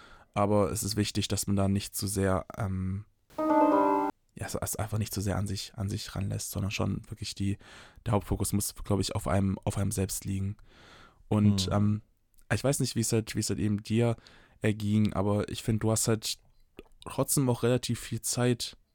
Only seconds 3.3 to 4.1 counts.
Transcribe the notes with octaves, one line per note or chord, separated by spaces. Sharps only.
D#4
D4
C5
G3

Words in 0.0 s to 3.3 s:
aber es ist wichtig, dass man da nicht zu sehr, ähm,